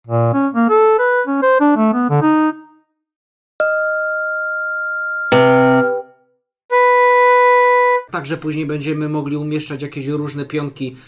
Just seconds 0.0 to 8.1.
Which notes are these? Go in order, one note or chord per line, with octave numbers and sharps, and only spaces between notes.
A#2
C#4
A#3
A4
B4
C#4
C5
D4
A3
B3
D3
D#4
D#5 F6
C3 B4
B4